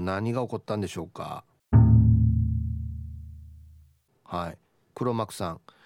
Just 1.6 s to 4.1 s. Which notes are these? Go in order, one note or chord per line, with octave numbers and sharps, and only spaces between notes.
D#1 A2 C3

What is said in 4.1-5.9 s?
はい。黒幕さん